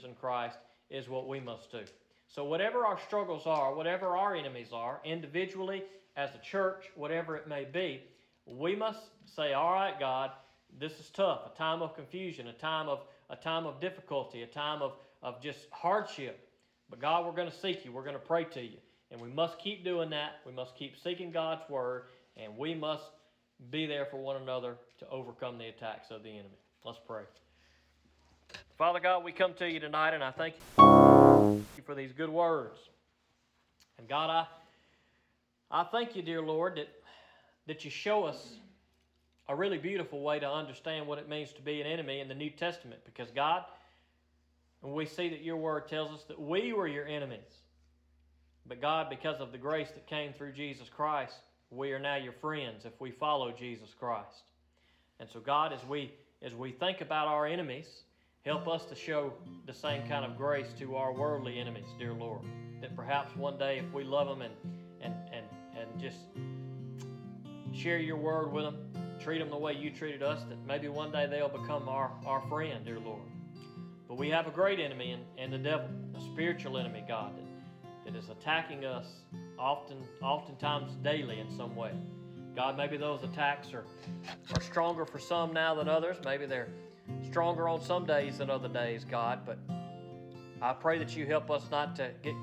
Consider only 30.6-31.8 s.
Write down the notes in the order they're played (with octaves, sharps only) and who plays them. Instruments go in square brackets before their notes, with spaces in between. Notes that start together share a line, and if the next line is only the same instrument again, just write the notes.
[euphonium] C#2 [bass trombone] G#2 [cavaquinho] C#6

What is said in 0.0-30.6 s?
in Christ, is what we must do. So, whatever our struggles are, whatever our enemies are, individually, as a church, whatever it may be, we must say, All right, God, this is tough, a time of confusion, a time of, a time of difficulty, a time of, of just hardship. But God, we're going to seek you, we're going to pray to you. And we must keep doing that. We must keep seeking God's word, and we must be there for one another to overcome the attacks of the enemy. Let's pray. Father God, we come to you tonight, and I thank